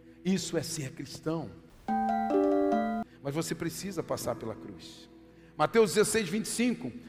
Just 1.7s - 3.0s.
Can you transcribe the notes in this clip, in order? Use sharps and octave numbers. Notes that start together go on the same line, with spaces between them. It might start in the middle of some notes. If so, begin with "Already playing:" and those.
A3 G5
F5
D4 G4 D5
D5
F5
A3 F5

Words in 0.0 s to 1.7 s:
Isso é ser cristão.